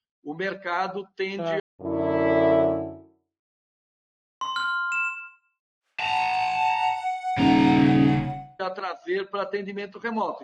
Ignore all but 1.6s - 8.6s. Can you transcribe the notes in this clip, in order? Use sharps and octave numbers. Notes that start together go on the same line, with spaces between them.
F#2 D3 E4
C6
F6
E7
F#5 A5 A#5
D#1 C#3 A#5